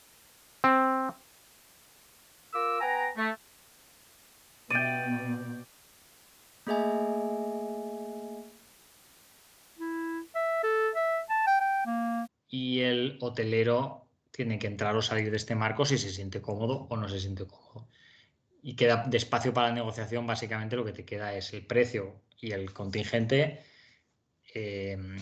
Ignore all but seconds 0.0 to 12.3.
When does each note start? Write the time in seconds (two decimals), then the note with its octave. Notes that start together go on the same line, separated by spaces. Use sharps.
0.64 C4
2.54 F4 A#4 D6 E6
2.81 B3 G5 G#5 A#5
3.17 A3
4.70 B2 D5 G5 A6 D7 D#7
6.67 A3 A#3 G#4 D#5 E5 G#5
9.79 E4
10.35 E5
10.63 A4
10.95 E5
11.30 A5
11.47 G5
11.61 G5
11.86 A#3